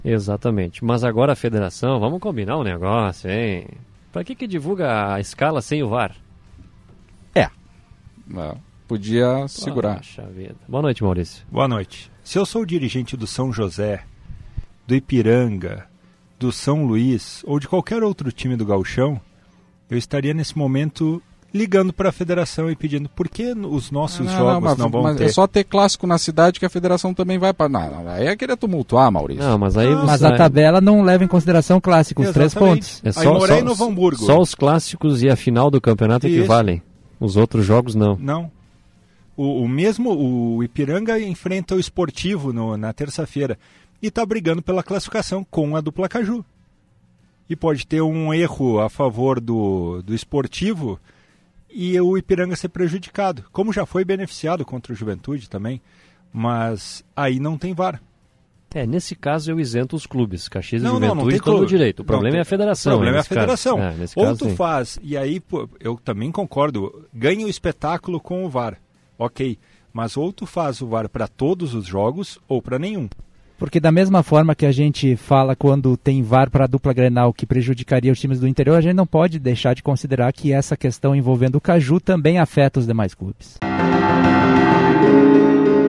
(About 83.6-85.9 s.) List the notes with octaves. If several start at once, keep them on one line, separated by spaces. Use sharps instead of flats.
C2
C3 F3
C2
C3 F3
C2
C3 F3
C2
C3 F3
D#3
G#3 C#4
D#3
G#3 C#4
D#3
G#3 C#4